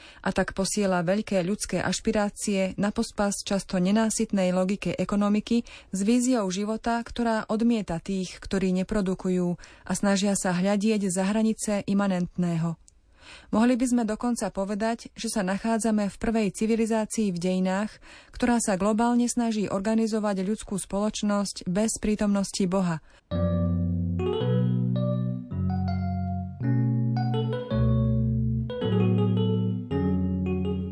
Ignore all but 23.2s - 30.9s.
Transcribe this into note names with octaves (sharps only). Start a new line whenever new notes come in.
F#2 F3 B3 D5
F#4
G#4
A4
B2 F#3 B3 B4
D5
F#2 C#3 F#3
F#5
F5
B2 A3 C#4
F#5
A4
B4
C#2 B2 A3 C#5
B4
A2 F#3 B3 A4
G#4
F#4
G#4
A4
F2 D3 F#3 C#4 G#4
F#4
G#4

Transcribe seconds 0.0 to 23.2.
a tak posiela veľké ľudské ašpirácie na pospas často nenásytnej logike ekonomiky s víziou života, ktorá odmieta tých, ktorí neprodukujú a snažia sa hľadieť za hranice imanentného. Mohli by sme dokonca povedať, že sa nachádzame v prvej civilizácii v dejinách, ktorá sa globálne snaží organizovať ľudskú spoločnosť bez prítomnosti Boha,